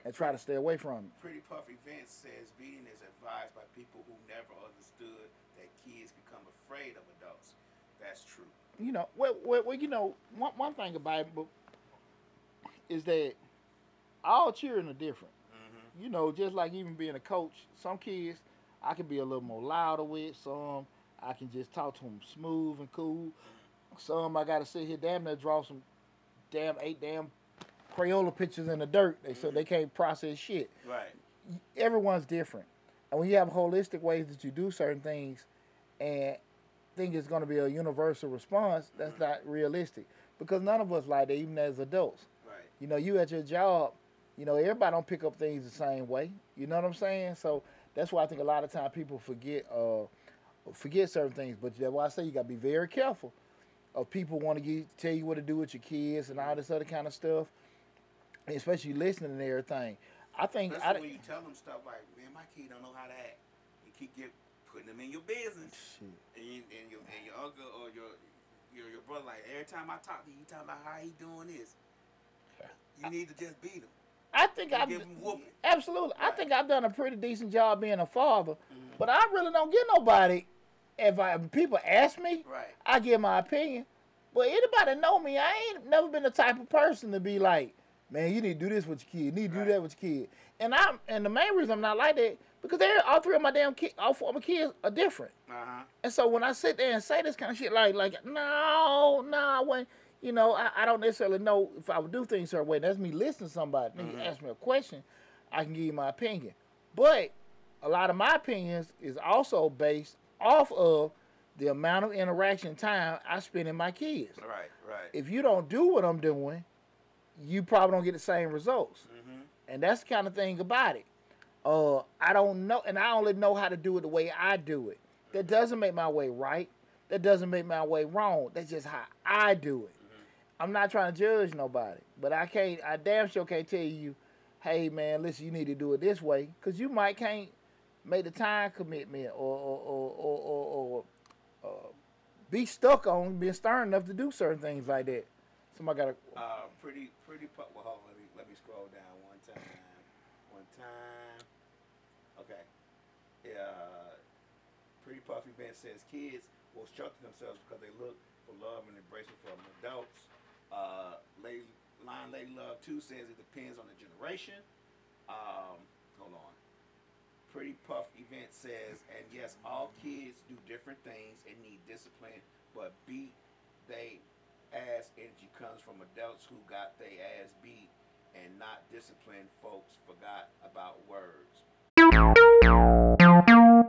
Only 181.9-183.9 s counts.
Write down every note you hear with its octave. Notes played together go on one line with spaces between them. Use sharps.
E4
A1
A#4
A#1
F3
A#3